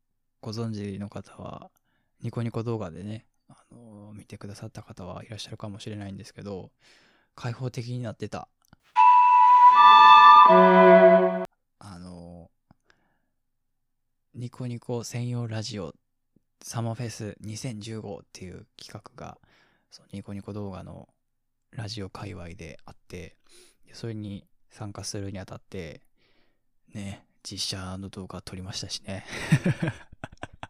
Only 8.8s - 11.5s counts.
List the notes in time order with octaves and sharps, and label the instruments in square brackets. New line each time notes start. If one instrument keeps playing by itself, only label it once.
[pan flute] A5 [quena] B5
[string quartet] A5 [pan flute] D6
[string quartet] F#3 [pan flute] E5